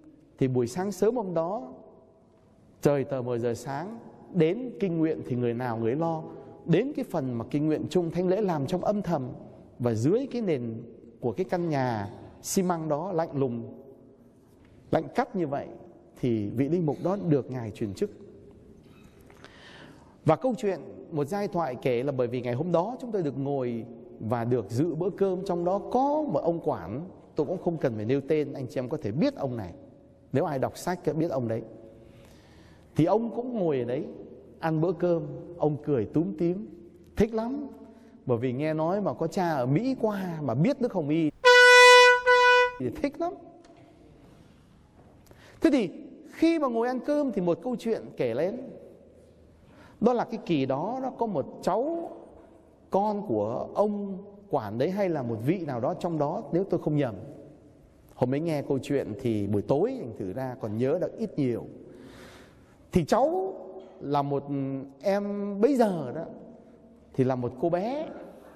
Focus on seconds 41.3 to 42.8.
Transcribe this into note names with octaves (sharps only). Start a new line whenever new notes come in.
B4
B4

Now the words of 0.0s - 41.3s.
thì buổi sáng sớm hôm đó, trời tờ mờ giờ sáng, đến kinh nguyện thì người nào người lo, đến cái phần mà kinh nguyện chung thánh lễ làm trong âm thầm và dưới cái nền của cái căn nhà xi măng đó lạnh lùng, lạnh cắt như vậy, thì vị linh mục đó được ngài truyền chức. Và câu chuyện một giai thoại kể là bởi vì ngày hôm đó chúng tôi được ngồi và được dự bữa cơm trong đó có một ông quản. Tôi cũng không cần phải nêu tên, anh chị em có thể biết ông này. Nếu ai đọc sách biết ông đấy. Thì ông cũng ngồi ở đấy ăn bữa cơm, ông cười túm tím. Thích lắm bởi vì nghe nói mà có cha ở Mỹ qua, mà biết Đức Hồng Y